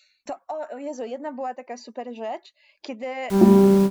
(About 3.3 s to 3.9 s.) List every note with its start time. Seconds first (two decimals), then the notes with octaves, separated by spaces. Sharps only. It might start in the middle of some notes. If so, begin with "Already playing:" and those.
Already playing: G3
3.41 G3